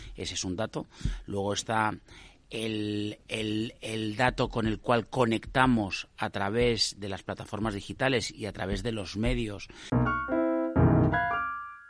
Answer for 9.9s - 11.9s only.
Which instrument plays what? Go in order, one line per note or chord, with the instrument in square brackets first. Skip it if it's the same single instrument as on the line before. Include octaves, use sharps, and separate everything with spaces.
[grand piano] B1 A#3
C#6 F6 F#6
C4 E4
B1 F#2 A2 D#3 E3 G#3
F5 B5 F#6 G#6
D6 F6